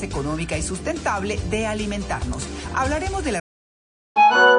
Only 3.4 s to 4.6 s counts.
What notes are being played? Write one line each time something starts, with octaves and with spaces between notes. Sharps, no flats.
A3 G#5
F#3 B3 F#6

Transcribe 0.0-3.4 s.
económica y sustentable de alimentarnos. Hablaremos de la